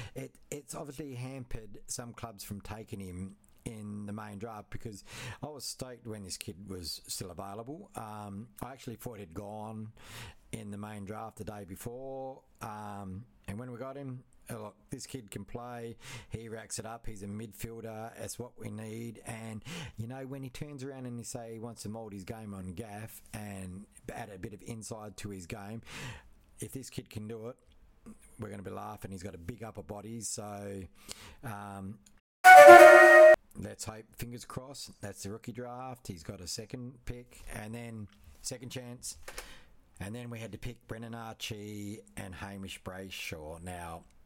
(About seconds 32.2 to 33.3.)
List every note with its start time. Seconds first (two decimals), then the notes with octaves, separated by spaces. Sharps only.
32.45 F#5
32.56 D5
32.67 F4
32.79 D#5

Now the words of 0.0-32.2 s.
it, it's obviously hampered some clubs from taking him in the main draft because I was stoked when this kid was still available. Um, I actually thought he'd gone in the main draft the day before, um, and when we got him, uh, look, this kid can play. He racks it up. He's a midfielder. That's what we need. And you know, when he turns around and he say he wants to mould his game on Gaff and add a bit of inside to his game, if this kid can do it, we're going to be laughing. He's got a big upper body, so um,